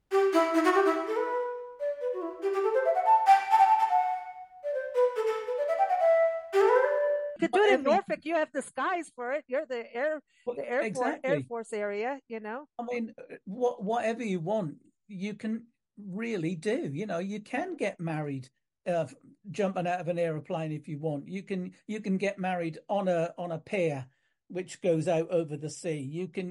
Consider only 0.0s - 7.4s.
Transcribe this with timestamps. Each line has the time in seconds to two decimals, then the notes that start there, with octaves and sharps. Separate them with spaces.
0.11 G4
0.33 E4
0.54 E4
0.64 F#4
0.74 G4
0.85 E4
1.07 A4
1.16 B4
1.80 D5
2.01 B4
2.13 F#4
2.21 E4
2.42 G4
2.53 G4
2.64 A4
2.74 C5
2.85 E5
2.95 F#5
3.06 A5
3.26 G5
3.51 A5
3.58 G5
3.68 A5
3.79 A5
3.89 F#5
4.63 D5
4.74 C5
4.95 B4
5.16 A4
5.26 A4
5.47 B4
5.57 D5
5.68 E5
5.78 G5
5.89 F#5
6.00 E5
6.53 G4
6.61 A4
6.69 B4
6.76 C5
6.84 D5